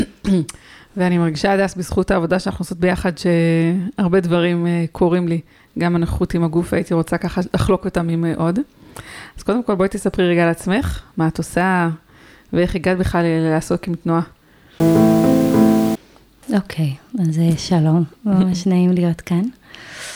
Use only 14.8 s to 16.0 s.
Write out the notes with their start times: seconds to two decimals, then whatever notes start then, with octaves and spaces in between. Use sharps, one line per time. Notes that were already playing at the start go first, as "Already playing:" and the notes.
Already playing: A2 E3
14.95 A2
15.24 C4
15.54 A2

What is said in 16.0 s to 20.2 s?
אוקיי, אז אה, שלום, ממש נעים להיות כאן.